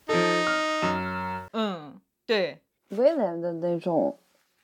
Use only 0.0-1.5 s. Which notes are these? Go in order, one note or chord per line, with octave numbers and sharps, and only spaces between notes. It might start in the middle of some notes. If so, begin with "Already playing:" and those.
F3 D#4 A4
F6
F#2